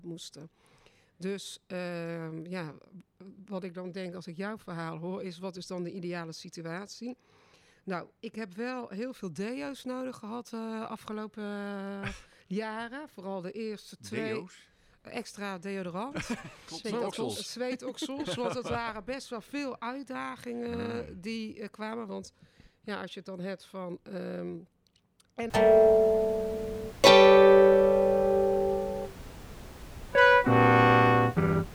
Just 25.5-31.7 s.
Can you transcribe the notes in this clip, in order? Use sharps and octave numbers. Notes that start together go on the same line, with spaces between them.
G3 A3 A#3
G3 G4 A4 B4 C#5
B4 C#5
G2 A#2 C4 F#4
E2 G2 G3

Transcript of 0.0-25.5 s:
moesten. Dus ehm, ja, wat ik dan denk als ik jouw verhaal hoor, is wat is dan de ideale situatie? Nou, ik heb wel heel veel deo's nodig gehad de afgelopen eh, jaren. Vooral de eerste twee. Deo's? Extra deodorant. Zweetoksels. Zweetoksels. want het waren best wel veel uitdagingen Ah. die eh, kwamen. Want ja, als je het dan hebt van... ehm, en